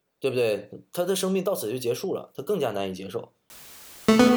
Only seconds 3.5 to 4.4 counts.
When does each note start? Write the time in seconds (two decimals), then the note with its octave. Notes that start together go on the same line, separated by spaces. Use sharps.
4.08 A3
4.19 B3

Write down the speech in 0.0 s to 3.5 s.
对不对？他的生命到此就结束了，他更加难以接受，